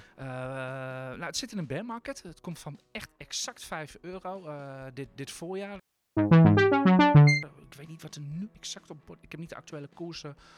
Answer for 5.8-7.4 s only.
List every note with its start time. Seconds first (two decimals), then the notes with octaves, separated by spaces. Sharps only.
6.16 G#2
6.31 E3
6.44 G#2
6.57 G4
6.71 C#4
6.85 F#3
6.99 D4
7.15 D3
7.27 C7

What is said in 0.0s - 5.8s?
Eh, nou, het zit in een bear market. Het komt van echt exact 5 euro eh, dit, dit voorjaar.